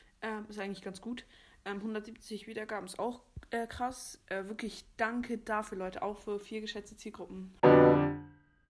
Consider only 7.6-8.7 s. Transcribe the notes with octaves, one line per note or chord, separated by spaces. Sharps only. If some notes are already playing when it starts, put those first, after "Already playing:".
F2 B2 D3 G3 D4 G4